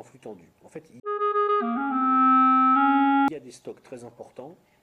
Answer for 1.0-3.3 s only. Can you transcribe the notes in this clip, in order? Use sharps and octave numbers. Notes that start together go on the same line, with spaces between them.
G#4
G#4
G#4
G#4
A#3
C#4
C4
C#4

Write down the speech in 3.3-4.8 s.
y a des stocks très importants